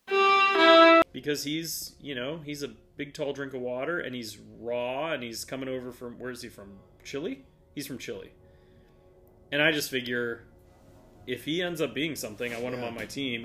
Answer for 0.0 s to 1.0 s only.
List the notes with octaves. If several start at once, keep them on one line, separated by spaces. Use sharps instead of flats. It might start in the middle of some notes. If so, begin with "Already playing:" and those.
G4
E4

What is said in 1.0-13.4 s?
because he's you know he's a big tall drink of water and he's raw and he's coming over from where's he from Chile? He's from Chile, and I just figure if he ends up being something, I want him on my team.